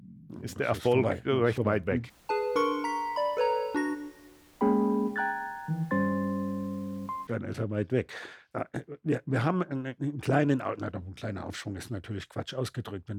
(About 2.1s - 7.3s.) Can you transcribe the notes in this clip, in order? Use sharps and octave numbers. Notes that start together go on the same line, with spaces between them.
G#4 B4 A5
D4 A#4 C6 C#6 C#7 G7
A#5 B6
D5 B5
A4 B4 C#5 A#5
D4 F#4 A#6
G#3 A#3 C#4 G#4 G5 B5
G5 A#5 F#6 G#6 A6
D#3 E3
G2 G3 C#4 C5 C6 A6
C6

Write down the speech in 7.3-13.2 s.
Dann ist er weit weg. Wir, wir haben einen, einen kleinen, na, ein kleiner Aufschwung ist natürlich Quatsch ausgedrückt, wenn